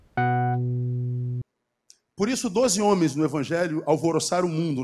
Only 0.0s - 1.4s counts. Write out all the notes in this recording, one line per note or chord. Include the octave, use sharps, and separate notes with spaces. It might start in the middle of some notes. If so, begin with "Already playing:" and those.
B2 F#5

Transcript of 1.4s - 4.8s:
Por isso, 12 homens no Evangelho alvoroçaram o mundo.